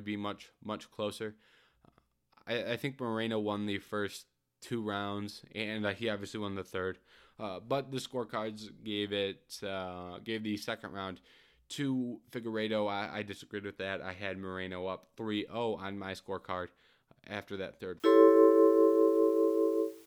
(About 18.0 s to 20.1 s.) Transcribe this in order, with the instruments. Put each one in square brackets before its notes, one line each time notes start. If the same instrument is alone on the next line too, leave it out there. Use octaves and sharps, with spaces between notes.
[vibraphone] E4 G4 A4 C#5 C6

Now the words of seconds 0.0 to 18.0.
be much, much closer. Uh, I, I, think Moreno won the first two rounds, and uh, he obviously won the third. Uh, but the scorecards gave it gave the second round to Figueiredo. I, I disagreed with that. I had Moreno up 3-0 on my scorecard after that third